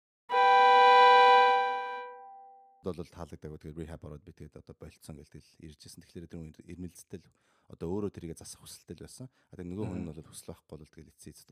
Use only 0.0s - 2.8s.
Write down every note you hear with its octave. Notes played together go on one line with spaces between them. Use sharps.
B4 G5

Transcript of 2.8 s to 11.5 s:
бол таалагдаагүй тэгээд rehab ороод би тэгээд одоо болцсон гэл тэгэл иржсэн. Тэгэхээр тэр ирмэлцтэй л одоо өөрөө тэрийгэ засах хүсэлтэй л байсан. А тэгээд нөгөө хүн нь бол хүсэл байхгүй бол тэгэл эцсийн эцэд